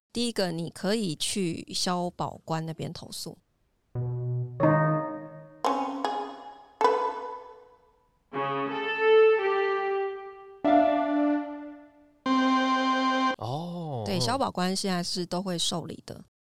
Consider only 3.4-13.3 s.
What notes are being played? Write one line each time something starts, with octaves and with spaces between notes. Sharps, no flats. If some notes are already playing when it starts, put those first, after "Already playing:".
B2
D#3 D#4 C#5
C4 C#4
G#4
A4 B4
C#3
A4
G4
D4 E5 F5
C4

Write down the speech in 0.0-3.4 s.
第一个你可以去消保官那边投诉。